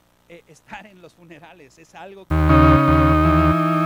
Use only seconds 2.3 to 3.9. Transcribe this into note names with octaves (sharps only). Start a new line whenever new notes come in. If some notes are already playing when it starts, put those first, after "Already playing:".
Already playing: D#2
C#3 D#4
D#2
E3